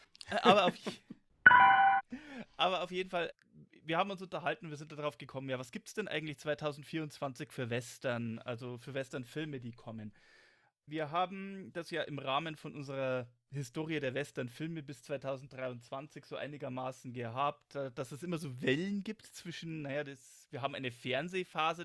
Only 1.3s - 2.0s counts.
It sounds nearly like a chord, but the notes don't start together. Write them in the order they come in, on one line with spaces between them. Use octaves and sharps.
F#6 B5 C6 G5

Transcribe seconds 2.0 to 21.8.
aber auf jeden Fall, wir haben uns unterhalten, wir sind darauf gekommen, ja, was gibt es denn eigentlich 2024 für Western, also für Western-Filme, die kommen? wir haben das ja im Rahmen von unserer Historie der Western-Filme bis 2023 so einigermaßen gehabt, äh, dass es immer so Wellen gibt zwischen, naja, das, wir haben eine Fernsehphase